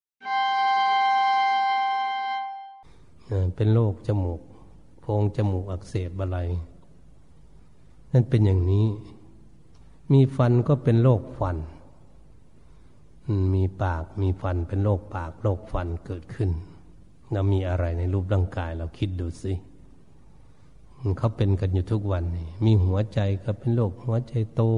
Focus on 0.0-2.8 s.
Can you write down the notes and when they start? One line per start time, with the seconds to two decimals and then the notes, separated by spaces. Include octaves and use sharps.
0.24 G5 C6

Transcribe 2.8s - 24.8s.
เป็นโรคจมูกโพรงจมูกอักเสบอะไรนั่นเป็นอย่างนี้มีฟันก็เป็นโรคฟันมีปากมีฟันเป็นโรคปากโรคฟันเกิดขึ้นแล้วมีอะไรในรูปร่างกายเราคิดดูสิเขาเป็นกันอยู่ทุกวันนี่มีหัวใจก็เป็นโรคหัวใจโต